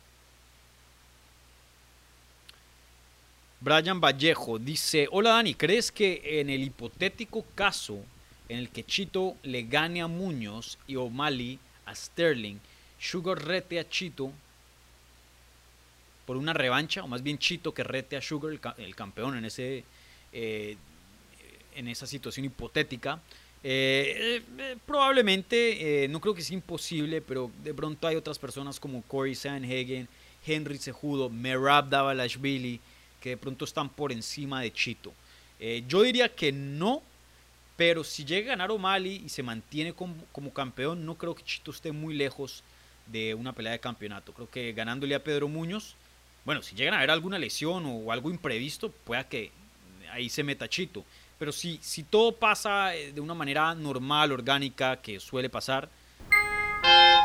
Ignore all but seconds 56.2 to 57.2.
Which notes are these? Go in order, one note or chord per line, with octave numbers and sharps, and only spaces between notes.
G#4 C7
F4 C5 G#5